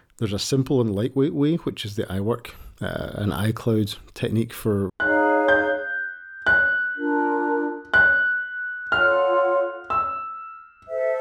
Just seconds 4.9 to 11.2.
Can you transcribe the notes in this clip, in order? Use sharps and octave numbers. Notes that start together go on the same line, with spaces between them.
D#4 G#4 C#5 F5 F#6
G6
F#6
D4 F4 A#4
F#6
F4 A4 C#5 F#5 F6
E6
A4 C5 E5